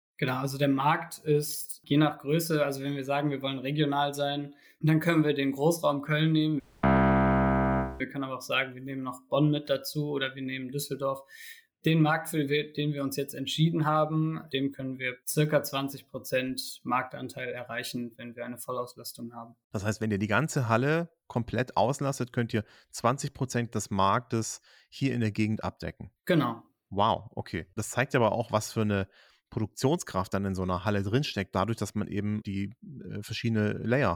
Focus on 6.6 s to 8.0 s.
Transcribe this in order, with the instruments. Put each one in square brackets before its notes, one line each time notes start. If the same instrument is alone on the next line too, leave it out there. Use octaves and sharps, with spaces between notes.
[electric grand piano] C2